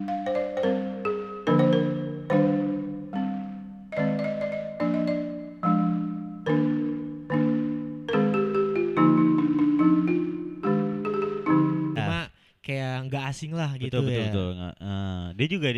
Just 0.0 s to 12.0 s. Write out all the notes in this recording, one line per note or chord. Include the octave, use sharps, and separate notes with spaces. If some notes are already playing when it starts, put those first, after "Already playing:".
Already playing: G3 D4
F5
C5
D5
C5
G3 C4 A#4
G#4
D3 F3 A#3 D4 A#4
C5
A#4
D#3 G3 D4 C5
G3 C4
D#5
D#3 G#3 C4 D5
D5
D#5
D5
D#5
F3 A#3 D4 D5
D#5
D5
F3 G#3 D4
D#3 A#3 D4 A#4
D#3 A#3 D4
A#4
D#3 G#3 C4 G#4
G4
G4
F4
D3 F3 A#3 D#4
D#4
D4
D4
F3 C4 D#4
F4
D#3 G#3 D4 G4
G#4
G4
G#4
D3 F3 C4 D#4